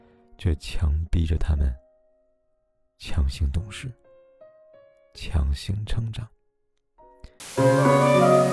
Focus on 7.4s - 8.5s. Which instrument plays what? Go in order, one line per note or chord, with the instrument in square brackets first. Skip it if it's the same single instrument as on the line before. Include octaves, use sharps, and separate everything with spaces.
[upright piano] C#3 [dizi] C5
[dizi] D5
[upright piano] B3 [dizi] C#5
[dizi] D5
[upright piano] F#3
[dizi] F5
D#5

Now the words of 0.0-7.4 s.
却强逼着他们强行懂事、强行成长。